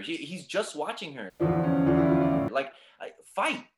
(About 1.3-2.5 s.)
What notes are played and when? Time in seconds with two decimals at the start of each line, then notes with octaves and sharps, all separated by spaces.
1.40 E2 D3 F3 D4
1.64 C#4
1.86 E2 D3 F3 D4
1.97 E4
2.09 F4
2.21 D5
2.33 A2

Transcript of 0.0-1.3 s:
He's just watching her.